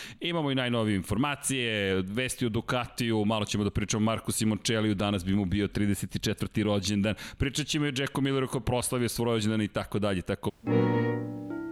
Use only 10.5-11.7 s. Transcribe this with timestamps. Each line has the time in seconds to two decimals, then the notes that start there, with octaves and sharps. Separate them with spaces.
10.67 A#2 F#3 B3 D4 F#4 A#4
11.50 E4